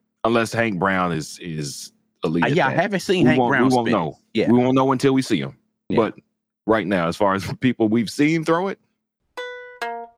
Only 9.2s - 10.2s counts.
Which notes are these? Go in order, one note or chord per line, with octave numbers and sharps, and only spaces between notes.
B4
A#3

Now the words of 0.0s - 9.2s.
Unless Hank Brown is is elite. Uh, at yeah, I haven't seen we Hank Brown. we won't spin. know. Yeah. We won't know until we see him. Yeah. But right now, as far as people we've seen throw it,